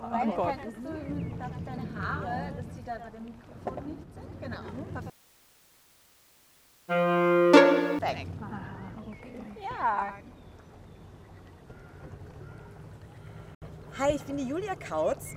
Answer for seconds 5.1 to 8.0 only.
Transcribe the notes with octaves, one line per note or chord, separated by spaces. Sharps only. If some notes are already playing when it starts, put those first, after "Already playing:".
F3
D4 A#4 C#5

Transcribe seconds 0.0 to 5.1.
am Bord. Könntest du deine Haare, dass sie da bei dem Mikrofon nicht sind? Genau.